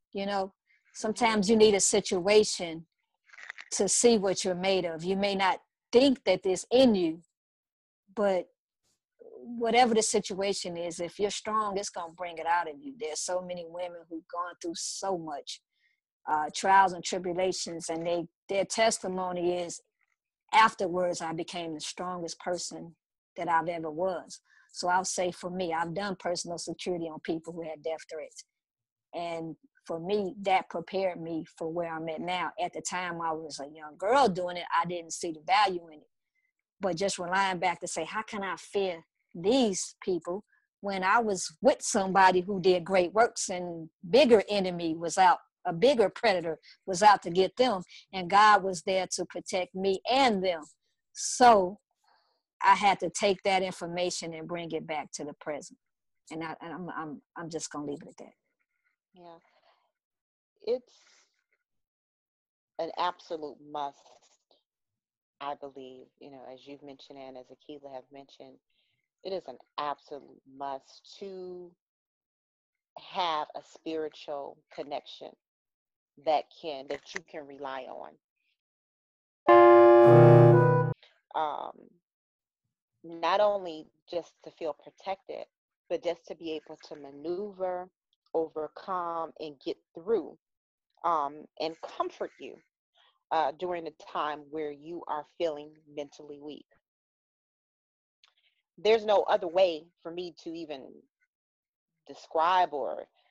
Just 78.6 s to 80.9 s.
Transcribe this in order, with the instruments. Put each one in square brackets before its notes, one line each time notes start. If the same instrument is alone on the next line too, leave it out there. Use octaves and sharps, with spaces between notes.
[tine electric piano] F4 [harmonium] D5 G#5
[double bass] B2 D#3
[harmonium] B4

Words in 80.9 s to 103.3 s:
Um, not only just to feel protected but just to be able to maneuver overcome and get through um, and comfort you uh, during a time where you are feeling mentally weak. There's no other way for me to even describe or